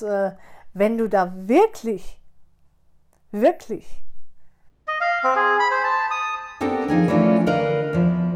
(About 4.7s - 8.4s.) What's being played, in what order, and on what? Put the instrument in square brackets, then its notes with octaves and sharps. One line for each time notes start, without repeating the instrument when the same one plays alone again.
[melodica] D#5
F5
C4
G#4
B5
C5
A5
D#6
[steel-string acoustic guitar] B3 C4 D4 G4 A4 A#4
F3 D#4 G#4 A#4
E3 F3 A3 C#4 D4 F4
D3 A#4 B4 D#5 F5
E2 F3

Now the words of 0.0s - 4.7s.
äh, wenn du da wirklich, wirklich